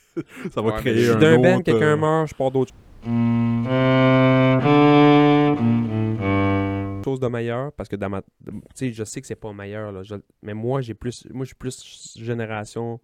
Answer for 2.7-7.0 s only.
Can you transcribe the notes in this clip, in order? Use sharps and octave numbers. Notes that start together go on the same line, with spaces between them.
A#2
C3
D3
A#2
A2
G2